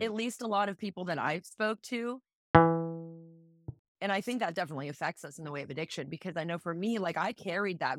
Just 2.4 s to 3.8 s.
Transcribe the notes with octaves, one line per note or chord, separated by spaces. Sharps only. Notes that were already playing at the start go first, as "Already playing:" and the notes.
E3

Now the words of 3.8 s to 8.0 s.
and I think that definitely affects us in the way of addiction because I know for me, like I carried that.